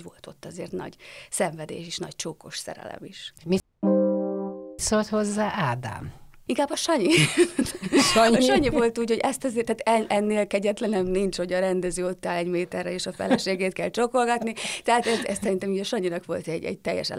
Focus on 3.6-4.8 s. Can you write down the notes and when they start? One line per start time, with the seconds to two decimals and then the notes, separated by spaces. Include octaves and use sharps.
3.83 G3 D#4 G4 C5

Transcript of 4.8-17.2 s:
szólt hozzá Ádám? Inkább a Sanyi. Sanyi. A Sanyi volt úgy, hogy ezt azért, tehát ennél kegyetlenem nincs, hogy a rendező ott áll egy méterre, és a feleségét kell csokolgatni. Tehát ez, ez szerintem így a Sanyinak volt egy, egy teljesen